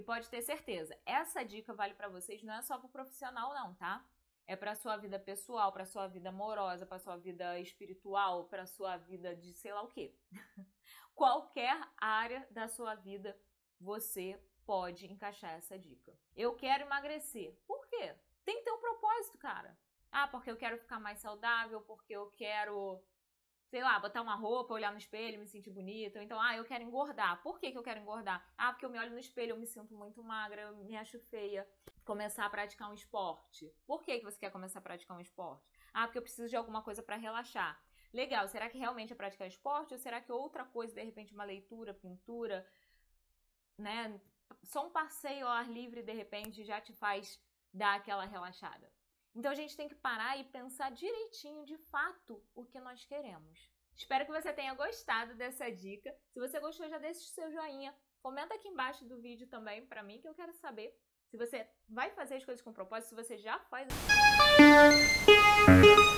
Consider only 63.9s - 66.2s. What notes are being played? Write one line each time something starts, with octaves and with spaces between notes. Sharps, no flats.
G#5
D5
D4
C7
G#4
F#2
G#4
D#6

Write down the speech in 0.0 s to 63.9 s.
pode ter certeza, essa dica vale para vocês não é só pro profissional não, tá? É para sua vida pessoal, para sua vida amorosa, para sua vida espiritual, para sua vida de sei lá o quê. Qualquer área da sua vida você pode encaixar essa dica. Eu quero emagrecer. Por quê? Tem que ter um propósito, cara. Ah, porque eu quero ficar mais saudável, porque eu quero, sei lá, botar uma roupa, olhar no espelho, me sentir bonita. Então, ah, eu quero engordar. Por que, que eu quero engordar? Ah, porque eu me olho no espelho, eu me sinto muito magra, eu me acho feia. Começar a praticar um esporte. Por que, que você quer começar a praticar um esporte? Ah, porque eu preciso de alguma coisa para relaxar. Legal, será que realmente é praticar esporte ou será que outra coisa, de repente, uma leitura, pintura, né? Só um passeio ao ar livre, de repente, já te faz dar aquela relaxada. Então a gente tem que parar e pensar direitinho, de fato, o que nós queremos. Espero que você tenha gostado dessa dica. Se você gostou, já deixa o seu joinha. Comenta aqui embaixo do vídeo também para mim, que eu quero saber se você vai fazer as coisas com propósito, se você já faz